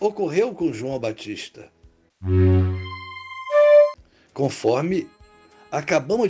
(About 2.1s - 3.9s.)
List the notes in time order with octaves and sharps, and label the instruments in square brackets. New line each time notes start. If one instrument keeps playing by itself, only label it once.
[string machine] F#2 F#3
C6
[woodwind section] D5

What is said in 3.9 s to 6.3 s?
conforme acabamos